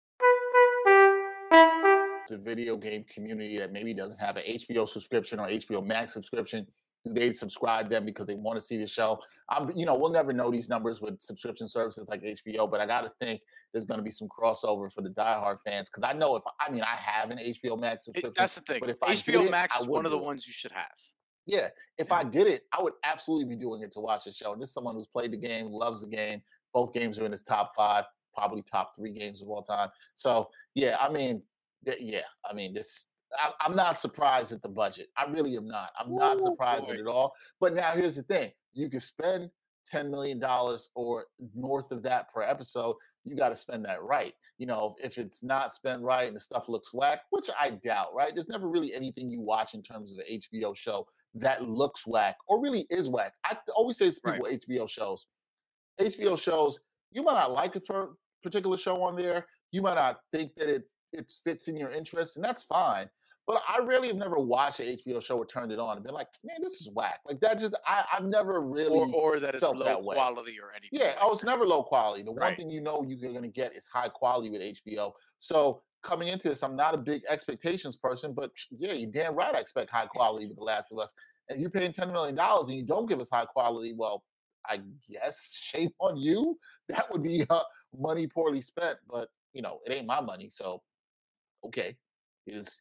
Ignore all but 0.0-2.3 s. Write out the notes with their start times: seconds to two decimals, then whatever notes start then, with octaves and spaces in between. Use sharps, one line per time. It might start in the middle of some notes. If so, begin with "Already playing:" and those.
0.22 B4
0.54 B4
0.86 G4
1.52 E4
1.84 G4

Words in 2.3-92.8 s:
the video game community that maybe doesn't have an HBO subscription or HBO Max subscription they subscribe them because they want to see the show. I'm, you know, we'll never know these numbers with subscription services like HBO, but I got to think there's going to be some crossover for the diehard fans because I know if I mean I have an HBO Max subscription. It, that's the thing. But if HBO Max is one of the ones you should have. Yeah, if yeah. I did it, I would absolutely be doing it to watch the show. And this is someone who's played the game, loves the game. Both games are in his top five, probably top three games of all time. So yeah, I mean, th- yeah, I mean this I, am not surprised at the budget. I really am not. I'm Ooh, not surprised boy. at it all. But now here's the thing: you can spend ten million dollars or north of that per episode. You got to spend that right. You know, if it's not spent right and the stuff looks whack, which I doubt, right? There's never really anything you watch in terms of an HBO show that looks whack or really is whack. I always say to people right. HBO shows. HBO shows, you might not like a particular show on there. You might not think that it it fits in your interest, and that's fine. But I really have never watched an HBO show or turned it on and been like, man, this is whack. Like that just I, I've never really or, or that it's low that quality or anything. Yeah, oh, it's never low quality. The right. one thing you know you're gonna get is high quality with HBO. So coming into this, I'm not a big expectations person, but yeah, you're damn right I expect high quality with The Last of Us. And you're paying $10 million and you don't give us high quality, well, I guess shame on you. That would be uh, money poorly spent, but you know, it ain't my money. So okay. It is